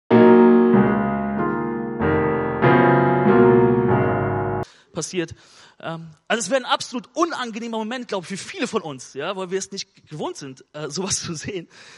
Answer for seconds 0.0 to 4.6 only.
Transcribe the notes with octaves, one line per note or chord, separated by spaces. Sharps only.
A#2 F#3 A#3 D#4
C#2 C#3 G#3
D#3 A#3 F4 G#4
F1 F2 D#3
F#2 C#3 F3 B3
C#2 B2 F#3 A#3 F4
G#1 F#2 C#3 G#3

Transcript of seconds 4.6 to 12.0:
passiert. Ähm, also es wäre ein absolut unangenehmer Moment, glaube ich, für viele von uns, ja, weil wir es nicht gewohnt sind, äh, sowas zu sehen.